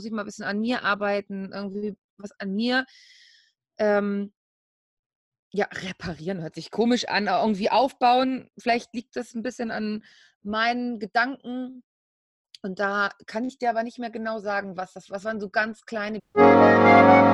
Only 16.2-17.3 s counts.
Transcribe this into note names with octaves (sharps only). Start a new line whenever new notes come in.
G#2 F#3 A#3 C#4 G#4
D#5
F5
F#5